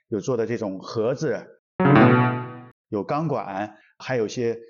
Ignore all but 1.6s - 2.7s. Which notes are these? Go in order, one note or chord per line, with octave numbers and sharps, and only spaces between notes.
F#3
C#3
D3
A2
B2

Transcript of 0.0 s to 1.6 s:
有做的这种盒子，